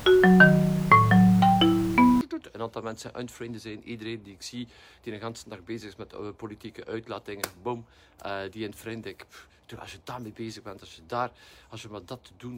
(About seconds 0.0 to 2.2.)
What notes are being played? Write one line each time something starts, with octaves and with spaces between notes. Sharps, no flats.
F#4
F#3
D#3
A2
F#3
G5
E4
B3